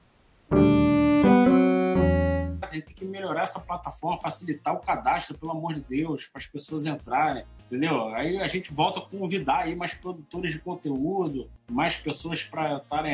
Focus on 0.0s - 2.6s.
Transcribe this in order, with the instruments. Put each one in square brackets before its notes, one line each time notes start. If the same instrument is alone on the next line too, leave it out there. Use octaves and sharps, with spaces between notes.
[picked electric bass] D#1 D2 G3 [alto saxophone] D4
[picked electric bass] G3 [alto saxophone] B3
[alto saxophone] F#3 [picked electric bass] C4
[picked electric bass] E2 F#3 [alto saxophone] C#4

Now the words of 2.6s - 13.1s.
A gente tem que melhorar essa plataforma, facilitar o cadastro, pelo amor de Deus, para as pessoas entrarem, entendeu? Aí a gente volta a convidar aí mais produtores de conteúdo, mais pessoas para estarem